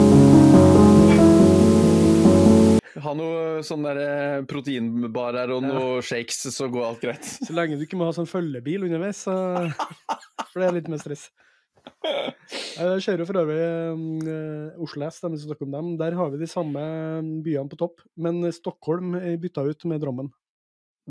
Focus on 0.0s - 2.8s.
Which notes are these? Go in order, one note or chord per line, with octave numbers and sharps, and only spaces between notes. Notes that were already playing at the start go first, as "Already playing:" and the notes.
Already playing: F#2 C#3 G#3 D#4
C#3
D#4
F#2
G#3
E3
E4
F#2
A3
E3
E4
F#2
A3